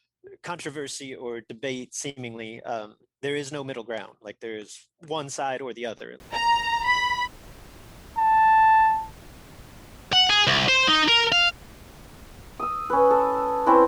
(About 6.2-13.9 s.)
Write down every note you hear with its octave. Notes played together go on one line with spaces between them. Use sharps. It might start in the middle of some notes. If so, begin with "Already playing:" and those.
A#5
B5
A5
F#5
G#4
C2
C5
D#4
A#4
F5
D#6 E6
C#4 B4
A4
C4 C#4 E4 B4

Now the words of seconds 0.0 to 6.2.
controversy or debate, seemingly, um, there is no middle ground. Like there's one side or the other.